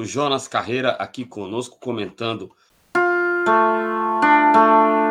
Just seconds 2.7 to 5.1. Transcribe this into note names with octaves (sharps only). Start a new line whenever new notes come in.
F4
A3
D4
A3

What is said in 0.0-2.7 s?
Jonas Carreira aqui conosco, comentando